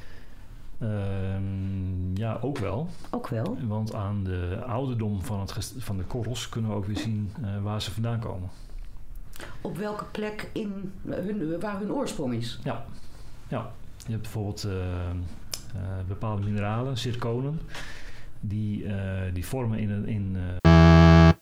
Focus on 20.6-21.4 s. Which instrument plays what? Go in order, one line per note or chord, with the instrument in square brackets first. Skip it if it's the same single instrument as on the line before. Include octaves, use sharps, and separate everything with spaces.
[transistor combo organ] E2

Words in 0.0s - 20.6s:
Ehm, ja, ook wel. Ook wel. Want aan de ouderdom van, het, van de korrels kunnen we ook weer zien eh, waar ze vandaan komen. Op welke plek in hun, waar hun oorsprong is. Ja, ja. je hebt bijvoorbeeld eh, eh, bepaalde mineralen, zirconen, die, die vormen in, een- in,